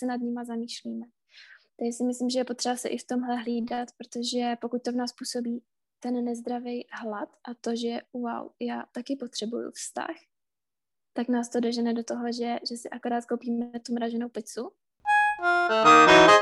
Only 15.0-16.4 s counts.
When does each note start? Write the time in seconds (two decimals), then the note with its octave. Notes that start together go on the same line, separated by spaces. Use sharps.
15.08 G#5
15.42 F4
15.69 A3
15.85 D#3 A#3 D#6
16.07 E3 F#3 D#4
16.27 G#4 C5 D#5